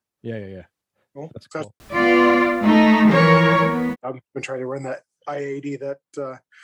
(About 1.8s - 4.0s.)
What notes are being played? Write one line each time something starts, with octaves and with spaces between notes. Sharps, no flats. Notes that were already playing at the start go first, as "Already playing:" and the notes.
B3 F4 D5
A3 D#4
E3 F3 A#4 C#5
B3